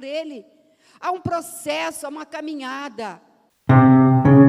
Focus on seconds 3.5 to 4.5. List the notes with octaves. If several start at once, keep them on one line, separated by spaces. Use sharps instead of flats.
C3
C#3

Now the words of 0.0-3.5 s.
Ele. Há um processo, há uma caminhada.